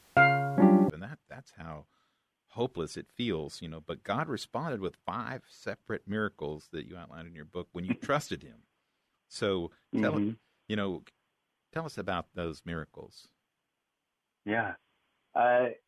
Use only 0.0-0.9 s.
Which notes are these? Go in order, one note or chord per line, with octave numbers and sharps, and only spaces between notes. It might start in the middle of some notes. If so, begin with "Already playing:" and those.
C#3 F5
F#3 G3 C#4 D4 F4 G4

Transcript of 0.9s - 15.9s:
And that, that's how hopeless it feels, you know. But God responded with five separate miracles that you outlined in your book when you trusted Him. So tell mm-hmm. you know, tell us about those miracles. Yeah, uh,